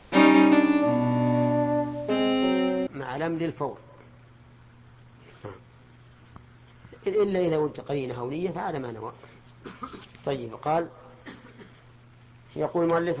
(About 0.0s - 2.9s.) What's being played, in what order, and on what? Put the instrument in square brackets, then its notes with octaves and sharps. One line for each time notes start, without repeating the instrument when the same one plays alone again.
[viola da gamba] G3 C#4 D#4
D4
[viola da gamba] B2 [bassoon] D4
[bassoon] G#3 [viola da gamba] C4
[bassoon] F#3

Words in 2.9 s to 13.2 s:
مع لم للفور إلا إذا وجدت قرينة هولية فهذا ما نوى. طيب قال يقول المؤلف